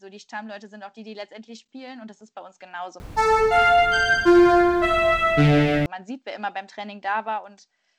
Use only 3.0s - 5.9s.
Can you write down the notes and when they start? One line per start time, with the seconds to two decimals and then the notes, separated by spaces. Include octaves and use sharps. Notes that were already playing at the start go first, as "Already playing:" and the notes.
3.16 A4
3.51 F5
3.91 G6
4.25 F4
4.82 E5
5.37 D3